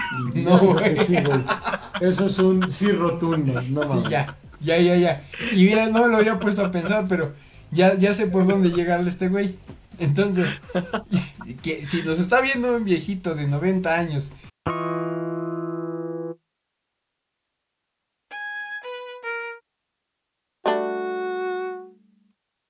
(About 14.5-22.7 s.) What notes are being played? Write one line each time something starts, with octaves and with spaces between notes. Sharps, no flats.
E3 F4 D#5 C#6
G#5
B4
A#4
G3 A3 D4 F#4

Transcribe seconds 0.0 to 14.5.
No, güey. sí, güey. Eso es un sí rotundo. No Sí, ya, ya, ya, ya. Y mira, no me lo había puesto a pensar, pero ya, ya sé por dónde llegarle este güey. Entonces, que si nos está viendo un viejito de 90 años